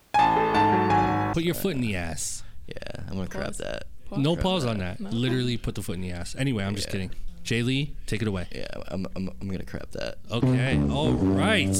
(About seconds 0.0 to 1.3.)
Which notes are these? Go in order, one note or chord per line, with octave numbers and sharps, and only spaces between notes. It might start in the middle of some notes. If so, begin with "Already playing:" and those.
G#5
A1 A5
A3
G#2 A5
F#3
G#1 G#5
G#1